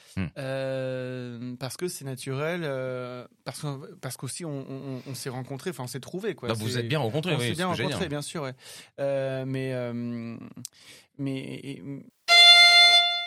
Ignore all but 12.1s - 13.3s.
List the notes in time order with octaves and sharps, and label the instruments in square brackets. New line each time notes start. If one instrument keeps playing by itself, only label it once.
[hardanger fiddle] F5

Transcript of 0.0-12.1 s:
Hmm. Euh, parce que c'est naturel, euh, parce que parce qu'aussi on, on, on s'est rencontrés, enfin on s'est trouvés quoi. Non, vous C'est- êtes bien rencontrés, on oui, s'est bien rencontrés, bien sûr. Ouais. Euh, mais mais